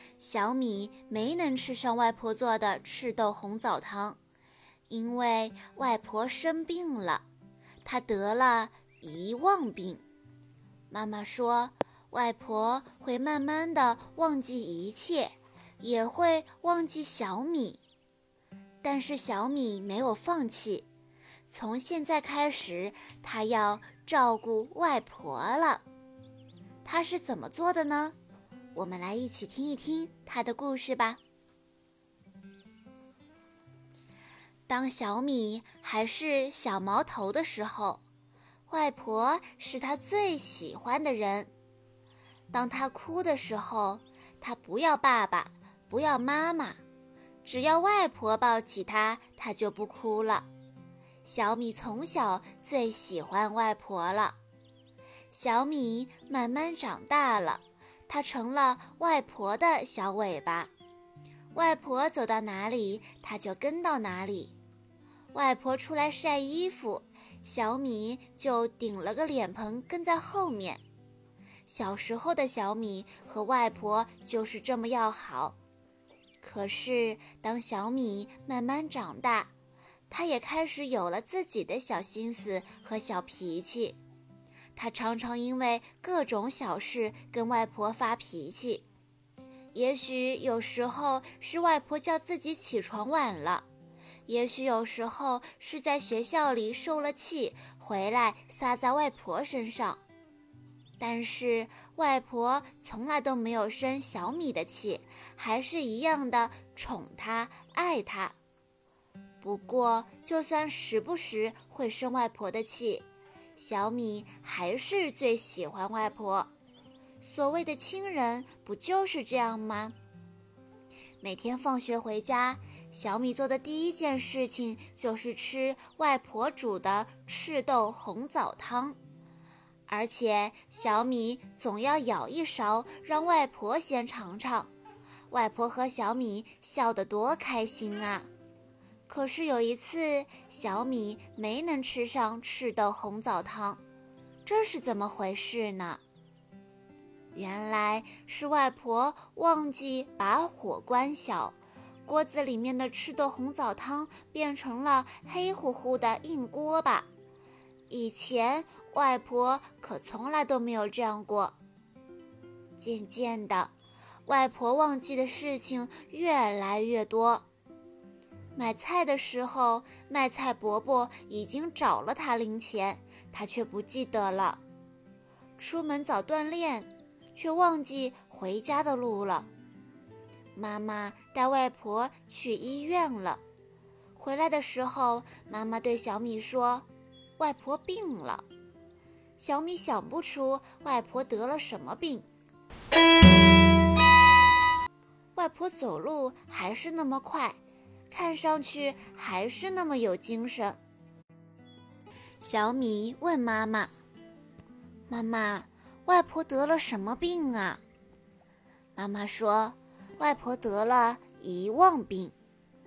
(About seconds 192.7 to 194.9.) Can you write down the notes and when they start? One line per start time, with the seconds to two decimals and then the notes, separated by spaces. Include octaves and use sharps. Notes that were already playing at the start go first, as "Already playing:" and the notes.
192.92 E4 E5
193.22 E2 F#3
193.96 B5 D#6